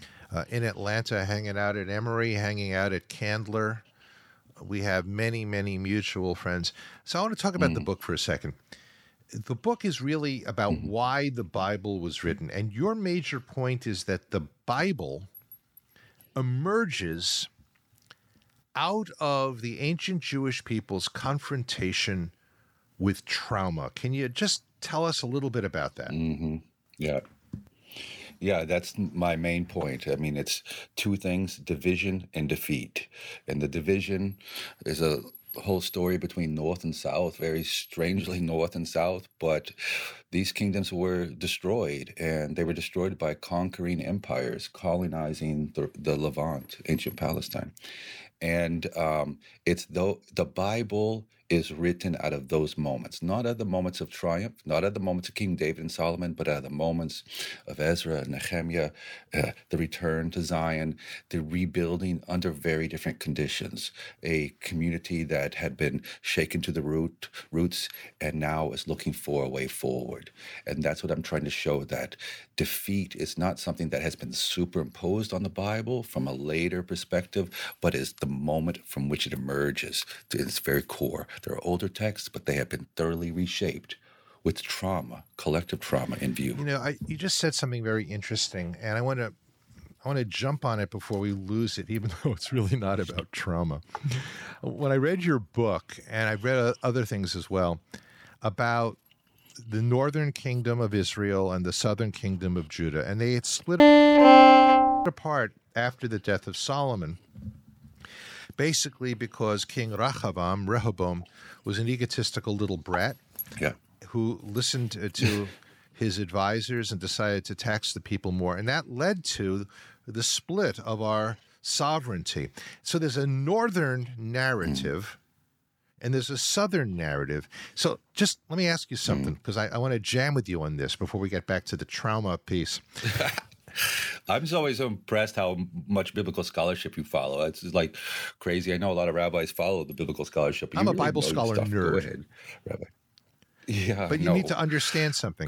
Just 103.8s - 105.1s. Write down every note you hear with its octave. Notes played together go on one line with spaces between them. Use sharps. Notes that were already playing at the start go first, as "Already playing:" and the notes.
Already playing: D4
C4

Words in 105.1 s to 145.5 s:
apart after the death of Solomon basically because King Rehoboam, Rehoboam was an egotistical little brat yeah. who listened to his advisors and decided to tax the people more. And that led to the split of our sovereignty. So there's a northern narrative. Mm. And there's a southern narrative. So just let me ask you something, because mm. I, I want to jam with you on this before we get back to the trauma piece. I'm just always impressed how much biblical scholarship you follow. It's like crazy. I know a lot of rabbis follow the biblical scholarship. I'm a really Bible scholar nerd. Go ahead, Rabbi. Yeah, but you no. need to understand something.